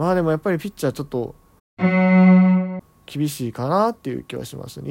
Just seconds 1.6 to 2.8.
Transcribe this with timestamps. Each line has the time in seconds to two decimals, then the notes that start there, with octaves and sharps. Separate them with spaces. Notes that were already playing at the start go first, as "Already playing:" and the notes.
1.79 F#3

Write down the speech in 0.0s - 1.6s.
まあでもやっぱりピッチャーちょっと